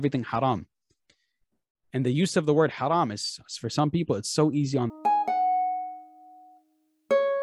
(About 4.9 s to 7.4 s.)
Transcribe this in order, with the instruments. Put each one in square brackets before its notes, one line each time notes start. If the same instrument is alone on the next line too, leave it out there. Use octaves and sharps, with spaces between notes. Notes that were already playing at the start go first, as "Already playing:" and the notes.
Already playing: [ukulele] D#4
G#5
F#5
C#5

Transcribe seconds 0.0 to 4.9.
everything haram. And the use of the word haram is for some people, it's so easy on